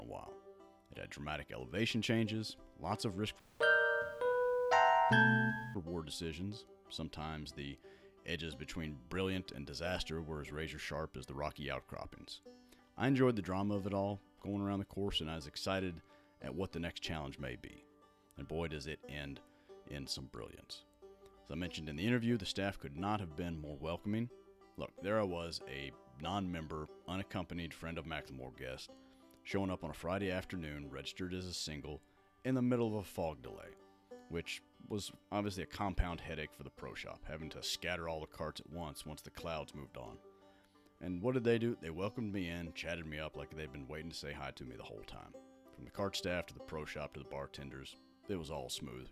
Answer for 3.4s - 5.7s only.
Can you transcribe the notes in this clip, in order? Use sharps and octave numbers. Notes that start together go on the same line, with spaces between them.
A#4 D5 D#5 F6 G6
B4
E5 F#5 G5 A5 A#5 C6
B2 A3 A5 G6 G#6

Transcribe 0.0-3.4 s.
while. It had dramatic elevation changes, lots of risk